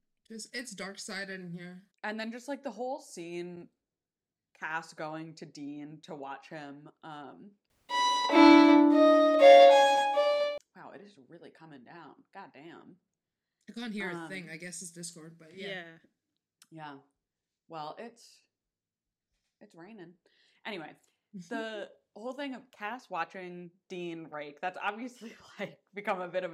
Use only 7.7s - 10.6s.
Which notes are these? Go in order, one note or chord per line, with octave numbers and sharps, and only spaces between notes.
B5
D4 E4
D#5
C#5 F5
G#5
D5